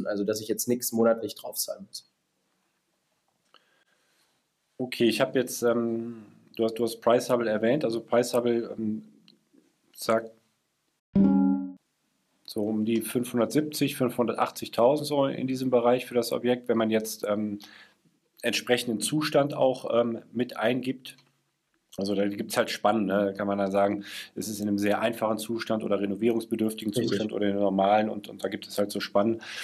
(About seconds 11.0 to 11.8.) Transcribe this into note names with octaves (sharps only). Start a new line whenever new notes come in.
G3 C#4 D4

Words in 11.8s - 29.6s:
so um die 570, 580.000 so in diesem Bereich für das Objekt. Wenn man jetzt ähm, entsprechenden Zustand auch ähm, mit eingibt, Also da gibt es halt Spannen, ne? kann man dann sagen, es ist in einem sehr einfachen Zustand oder renovierungsbedürftigen Richtig. Zustand oder in einem normalen und, und da gibt es halt so Spannen.